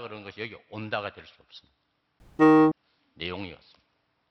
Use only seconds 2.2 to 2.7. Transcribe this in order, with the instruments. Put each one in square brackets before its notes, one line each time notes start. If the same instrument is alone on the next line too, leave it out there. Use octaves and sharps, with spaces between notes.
[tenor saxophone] D#3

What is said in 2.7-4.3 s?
내용이 같습니다.